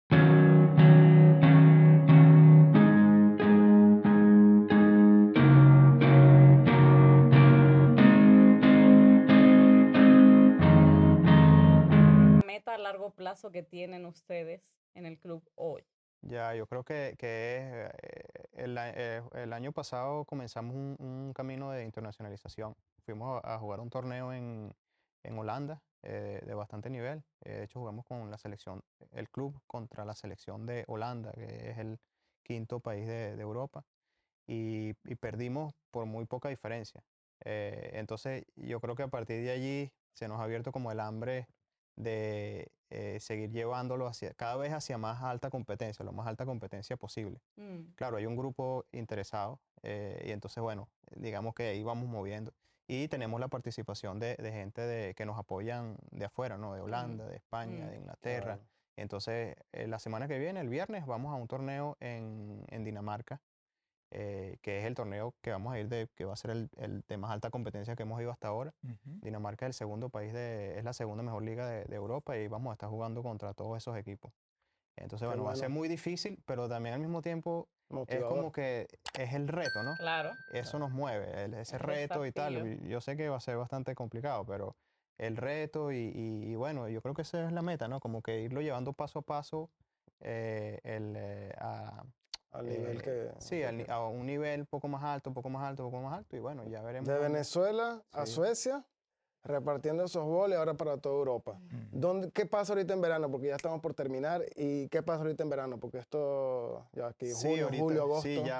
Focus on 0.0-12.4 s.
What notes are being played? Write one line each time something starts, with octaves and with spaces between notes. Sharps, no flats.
D#3 F#3 C#4
D#3 F#3 C#4
D#3 F#3 C#4
D#3 F#3 C#4
G#3 D#4 G#4
G#3 D#4 G#4
G#3 D#4 G#4
G#3 D#4 G#4
C#3 F#3 A#3 D#4 A#4
C#3 F#3 A#3 D#4 A#4
C#3 F#3 A#3 D#4 A#4
C#3 F#3 A#3 D#4 A#4
G#3 C4 D#4
G#3 C4 D#4
G#3 C4 D#4
G#3 C4 D#4
F2 D#3 G#3 D#4
F2 D#3 G#3 D#4
F2 D#3 G#3 D#4